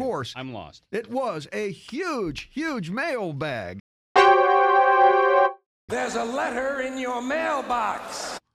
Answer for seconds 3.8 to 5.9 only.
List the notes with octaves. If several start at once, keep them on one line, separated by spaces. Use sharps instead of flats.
F#4 G4 C5 C#5 G5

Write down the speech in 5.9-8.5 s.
There's a letter in your mailbox.